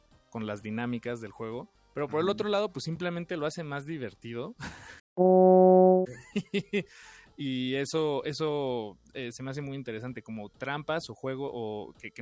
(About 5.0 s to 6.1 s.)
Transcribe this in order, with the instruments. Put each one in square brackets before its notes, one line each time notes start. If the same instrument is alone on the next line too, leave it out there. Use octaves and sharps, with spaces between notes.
[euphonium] F#3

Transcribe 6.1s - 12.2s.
y eso, eso eh, se me hace muy interesante, como trampas o juego o que, que